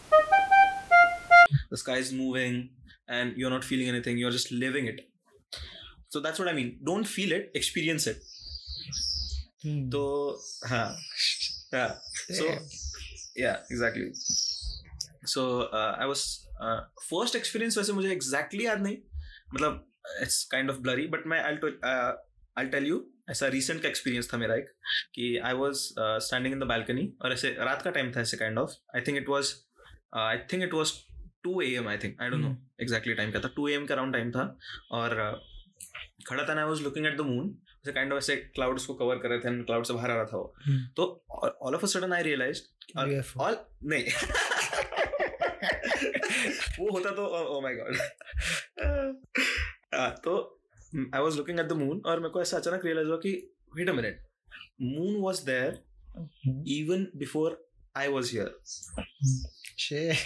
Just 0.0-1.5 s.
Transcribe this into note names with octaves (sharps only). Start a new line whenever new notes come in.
D#5
G5
G5
F5
F5